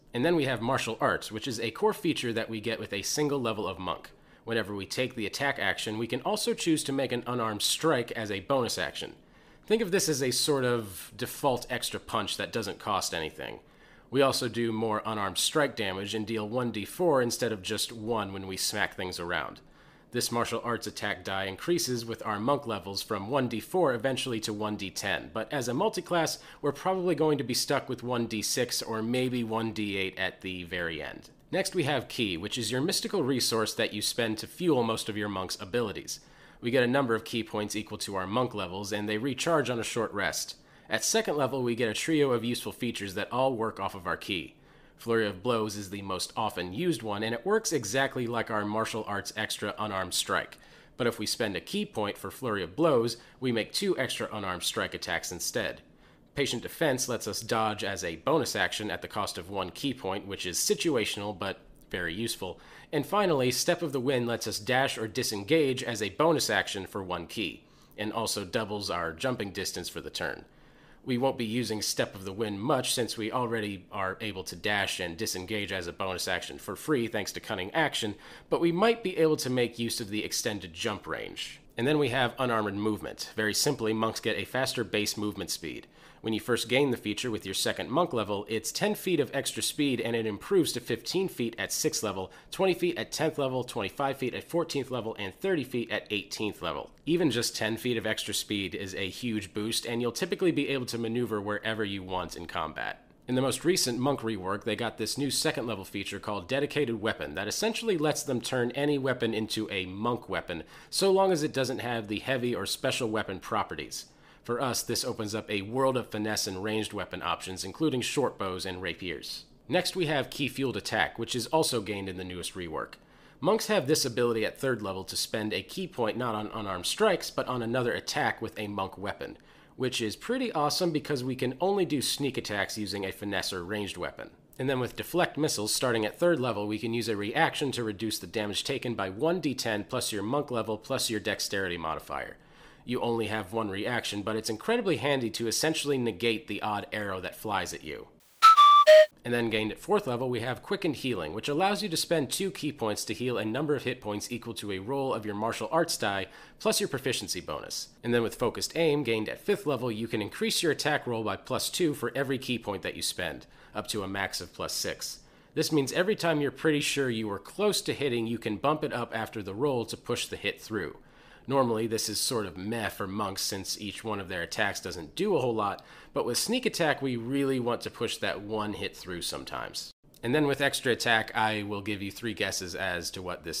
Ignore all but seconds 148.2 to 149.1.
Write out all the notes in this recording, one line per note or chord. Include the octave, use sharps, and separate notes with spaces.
E6
D6
D#5